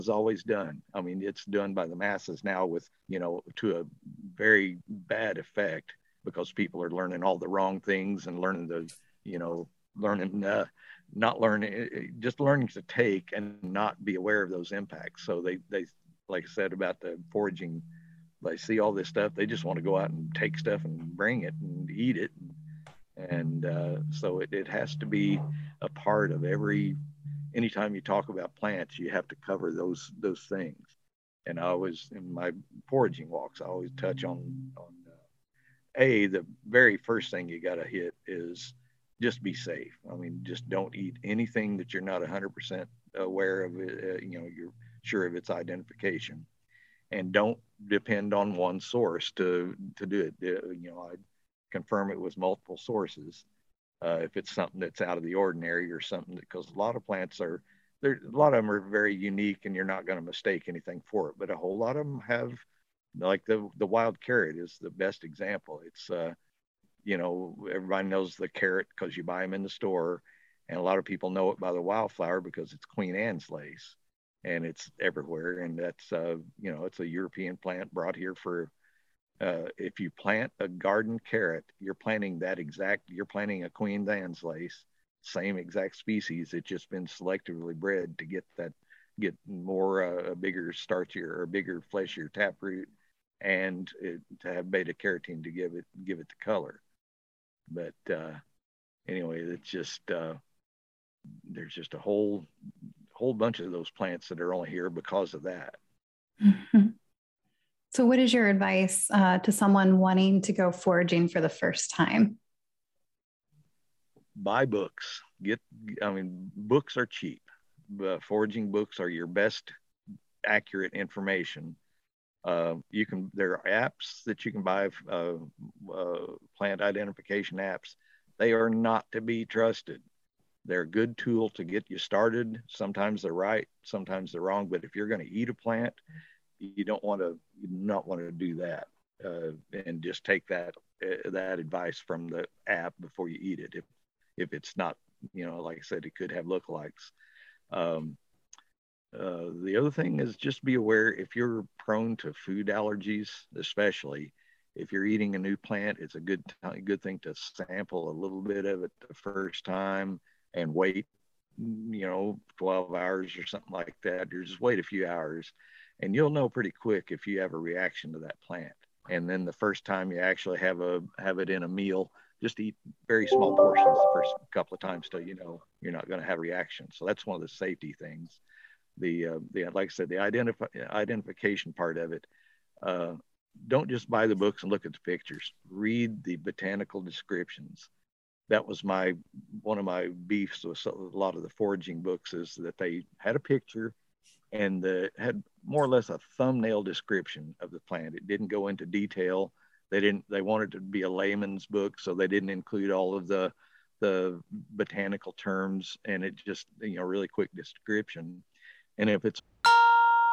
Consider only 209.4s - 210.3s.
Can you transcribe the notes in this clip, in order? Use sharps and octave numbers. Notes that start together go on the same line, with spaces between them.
A#5 F6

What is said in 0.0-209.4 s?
is always done. I mean, it's done by the masses now with, you know, to a very bad effect because people are learning all the wrong things and learning the, you know, learning, uh, not learning, eh, eh, just learning to take and not be aware of those impacts. So they, they, like I said about the foraging, they see all this stuff, they just want to go out and take stuff and bring it and eat it. And uh, so it, it has to be a part of every, anytime you talk about plants, you have to cover those, those things. And I always, in my foraging walks, I always touch on, on uh, a the very first thing you got to hit is just be safe. I mean, just don't eat anything that you're not 100% aware of. Uh, you know, you're sure of its identification, and don't depend on one source to to do it. Uh, you know, I confirm it with multiple sources. Uh, if it's something that's out of the ordinary or something because a lot of plants are there a lot of them are very unique and you're not going to mistake anything for it but a whole lot of them have like the the wild carrot is the best example. It's uh, you know everybody knows the carrot because you buy them in the store, and a lot of people know it by the wildflower because it's Queen Anne's lace, and it's everywhere. And that's uh, you know it's a European plant brought here for. Uh, if you plant a garden carrot, you're planting that exact. You're planting a Queen Anne's lace, same exact species. It's just been selectively bred to get that get more uh, a bigger starchier or bigger fleshier taproot and it, to have beta carotene to give it give it the color. But uh, anyway, it's just uh, there's just a whole whole bunch of those plants that are only here because of that. Mm-hmm. So, what is your advice uh, to someone wanting to go foraging for the first time? Buy books. Get, I mean, books are cheap. Uh, foraging books are your best accurate information uh, you can there are apps that you can buy, uh, uh, plant identification apps. They are not to be trusted. They're a good tool to get you started. Sometimes they're right, sometimes they're wrong. But if you're going to eat a plant, you don't want to you not want to do that uh, and just take that uh, that advice from the app before you eat it. If if it's not, you know, like I said, it could have lookalikes. Um, uh, the other thing is just be aware if you're prone to food allergies, especially if you're eating a new plant, it's a good good thing to sample a little bit of it the first time and wait, you know, 12 hours or something like that. Or just wait a few hours, and you'll know pretty quick if you have a reaction to that plant. And then the first time you actually have a have it in a meal, just eat very small portions the first couple of times till you know you're not going to have reaction. So that's one of the safety things the uh, the like I said, the identify identification part of it. Uh, don't just buy the books and look at the pictures. Read the botanical descriptions. That was my one of my beefs with a lot of the foraging books is that they had a picture and the, had more or less a thumbnail description of the plant. It didn't go into detail. They didn't. They wanted to be a layman's book, so they didn't include all of the the botanical terms and it just you know really quick description and if it's